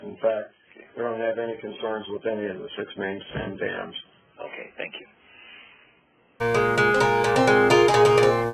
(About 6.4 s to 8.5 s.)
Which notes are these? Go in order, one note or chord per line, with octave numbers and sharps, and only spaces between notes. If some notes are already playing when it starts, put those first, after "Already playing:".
Already playing: A#2 A#3
G#3
G#3
C4
A#2 A#3
A#2
C4
G#3
G#3 F4 A#4
D#4 G#4
A#2
A#3 D#4
A#2
C4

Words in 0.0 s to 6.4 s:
In fact, we don't have any concerns with any of the six main stem dams. Okay, thank you.